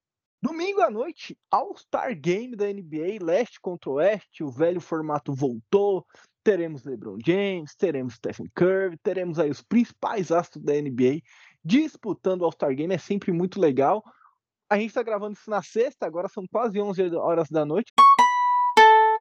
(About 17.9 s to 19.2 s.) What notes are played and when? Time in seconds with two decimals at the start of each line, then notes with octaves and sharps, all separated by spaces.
17.98 C#6
18.19 B5
18.77 A4